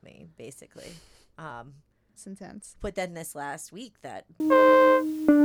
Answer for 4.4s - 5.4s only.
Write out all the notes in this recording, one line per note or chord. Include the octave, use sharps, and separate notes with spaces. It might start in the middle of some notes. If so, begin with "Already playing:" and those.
Already playing: D#4
C5
D4